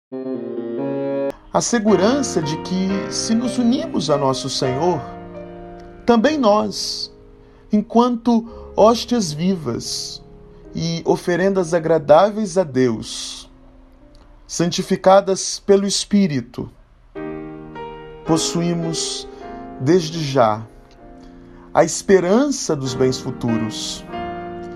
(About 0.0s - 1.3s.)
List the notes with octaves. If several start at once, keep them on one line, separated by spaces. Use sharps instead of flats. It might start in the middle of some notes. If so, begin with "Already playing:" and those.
C3
C3
A#2
A#2
C#3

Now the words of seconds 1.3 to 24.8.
a segurança de que, se nos unimos a nosso Senhor, também nós, enquanto hóstias vivas, e oferendas agradáveis a Deus, santificadas pelo Espírito, possuímos desde já a esperança dos bens futuros.